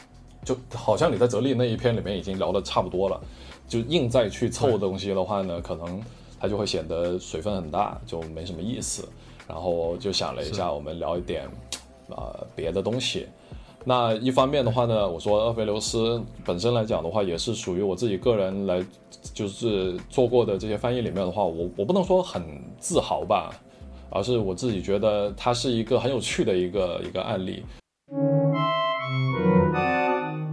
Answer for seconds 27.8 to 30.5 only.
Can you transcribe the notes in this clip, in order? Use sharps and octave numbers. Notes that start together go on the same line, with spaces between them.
D3 D#3 C#4
E5 C6
C3 C#6
F2 D#3 F3 F#3 A#4 B4
C4 F#4 D5 F#5 A5 D#6
D#3